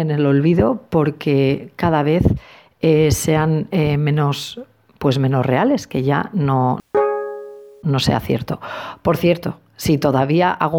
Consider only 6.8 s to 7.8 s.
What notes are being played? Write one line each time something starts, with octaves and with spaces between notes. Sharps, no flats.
G#4 C#5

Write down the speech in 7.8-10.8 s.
no sea cierto. Por cierto, si todavía, hago